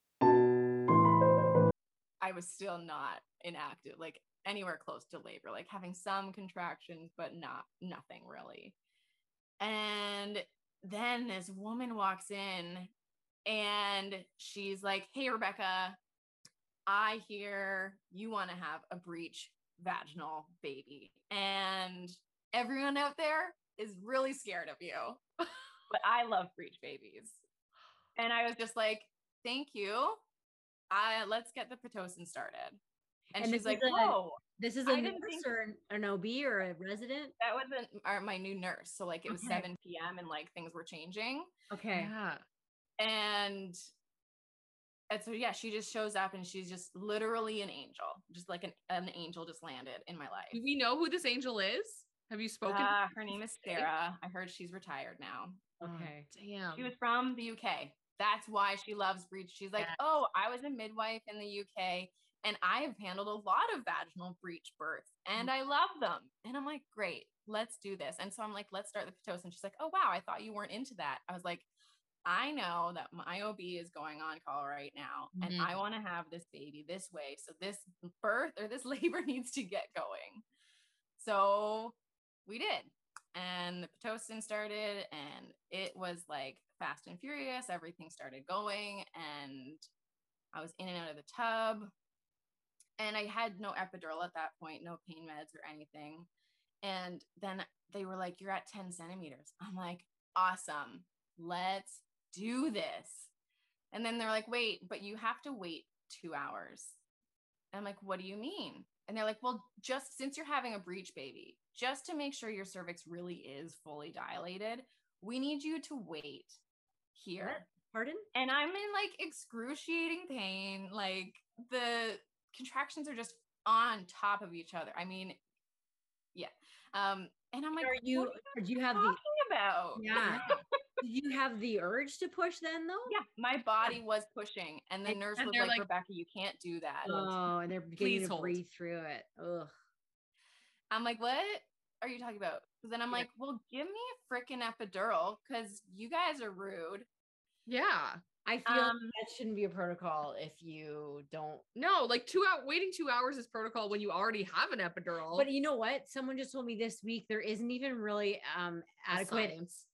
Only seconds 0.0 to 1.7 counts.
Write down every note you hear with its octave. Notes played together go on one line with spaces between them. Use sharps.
B2 A5
A2 E3 C6
B5
C5
C5
A2 E3 B4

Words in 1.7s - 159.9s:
i was still not inactive like anywhere close to labor like having some contractions but not nothing really. And then this woman walks in and she's like hey rebecca i hear you want to have a breech vaginal baby. And everyone out there is really scared of you but i love breech babies and i was just like thank you I let's get the pitocin started and, And she's like is a- whoa This is a I didn't nurse think- or an, an OB or a resident. that wasn't our, my new nurse so like it was Okay. 7 p.m and like things were changing Okay. yeah. and and so yeah she just shows up and she's just literally an angel just like an, an angel just landed in my life Do we know who this angel is? Have you spoken? Uh, her name is Sarah. I heard she's retired now. Okay. Oh, damn. She was from the UK. That's why she loves breech. She's like, oh, I was a midwife in the UK and I have handled a lot of vaginal breech births and I love them. And I'm like, great, let's do this. And so I'm like, let's start the Pitocin. She's like, oh, wow, I thought you weren't into that. I was like, I know that my OB is going on call right now Mhm. and I want to have this baby this way. So this birth or this labor needs to get going. So we did. And the Pitocin started and it was like fast and furious. Everything started going and I was in and out of the tub. And I had no epidural at that point, no pain meds or anything. And then they were like, You're at 10 centimeters. I'm like, Awesome. Let's do this. And then they're like, Wait, but you have to wait two hours. I'm like, What do you mean? And they're like, Well, just since you're having a breech baby, just to make sure your cervix really is fully dilated, we need you to wait here Pardon? and I'm in like excruciating pain. Like the contractions are just on top of each other. I mean, yeah. Um, and I'm like, are you? what Or do you are have you the? talking about? Yeah. Did you have the urge to push then though? Yeah, my body was pushing, and the And- nurse and was like, like- "Rebecca, you can't do that." Oh, and they're Please beginning to hold. breathe through it. Ugh. I'm like, "What are you talking about?" But then I'm Yeah. like, "Well, give me a freaking epidural, because you guys are rude." yeah. I feel Um, like that shouldn't be a protocol if you don't. No, like two out waiting two hours is protocol when you already have an epidural. But you know what? Someone just told me this week there isn't even really um adequate Science.